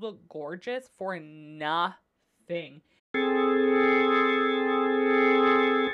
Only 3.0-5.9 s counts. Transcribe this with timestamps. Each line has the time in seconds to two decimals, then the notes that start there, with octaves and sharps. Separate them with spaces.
3.14 C4 G#4 A4